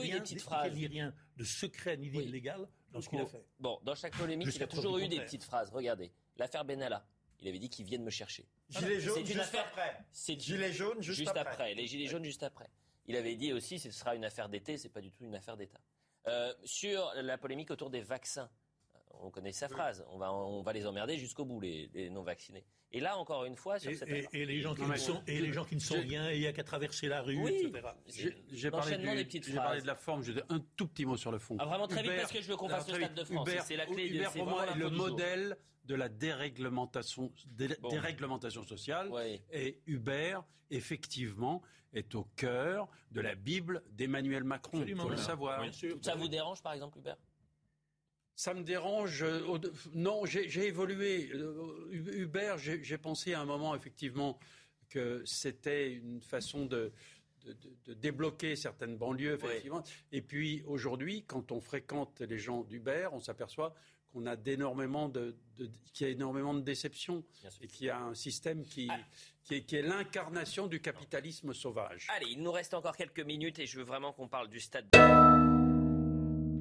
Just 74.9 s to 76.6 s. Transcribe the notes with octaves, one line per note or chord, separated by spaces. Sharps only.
D#2 B3 E5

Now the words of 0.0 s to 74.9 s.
rien, rien de secret ni d'illégal dans ce qu'il a fait. Bon, dans chaque polémique, il a toujours eu des petites phrases. Regardez, l'affaire Benalla. Il avait dit qu'ils viennent me chercher. Gilet jaune juste affaire... après. C'est gilet jaune juste, juste après. Les gilets jaunes juste après. Il avait dit aussi ce sera une affaire d'été, c'est pas du tout une affaire d'État. Euh, sur la polémique autour des vaccins, on connaît sa phrase, on va, on va les emmerder jusqu'au bout, les, non vaccinés. Et là, encore une fois, sur et, cette et, les gens qui ne sont, et les gens qui ne sont rien, et il n'y a qu'à traverser la rue, etc. J'ai parlé, des petites phrases. parlé de la forme, j'ai un tout petit mot sur le fond. Ah, vraiment très vite, parce que je veux qu'on fasse le Stade de France. C'est la clé Uber, pour moi, est le modèle de la déréglementation, déréglementation sociale. Et Uber, effectivement, est au cœur de la Bible d'Emmanuel Macron. Il faut le savoir. Ça vous dérange, par exemple, Uber ça me dérange. Euh, non, j'ai évolué. Euh, Uber, j'ai pensé à un moment effectivement que c'était une façon de, de, débloquer certaines banlieues, effectivement. Et puis aujourd'hui, quand on fréquente les gens d'Uber, on s'aperçoit qu'on a d'énormément de, qu'il y a énormément de déceptions et qu'il y a un système qui, qui est, l'incarnation du capitalisme sauvage. Allez, il nous reste encore quelques minutes et je veux vraiment qu'on parle du Stade